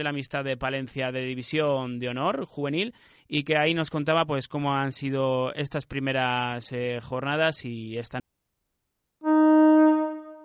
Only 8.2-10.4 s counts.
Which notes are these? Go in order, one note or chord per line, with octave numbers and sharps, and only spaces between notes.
D#4